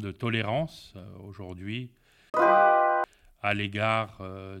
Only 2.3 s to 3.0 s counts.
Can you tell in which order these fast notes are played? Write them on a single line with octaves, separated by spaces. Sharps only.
D#5 B4 F4 G4